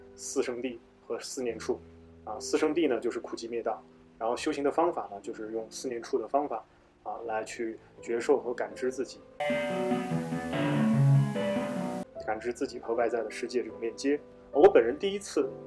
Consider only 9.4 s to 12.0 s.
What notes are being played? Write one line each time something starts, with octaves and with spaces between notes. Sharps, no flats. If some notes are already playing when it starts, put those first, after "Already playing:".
Already playing: D5 F#5
B3
F#3
B3
E3
B3
D3 C#5 E5
A3
C#3
G#3
G#3 B4 D5
B3
F#3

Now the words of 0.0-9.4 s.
四圣地和四念处，啊四圣地呢就是苦集灭道，然后修行的方法呢就是用四念处的方法啊来去觉受和感知自己，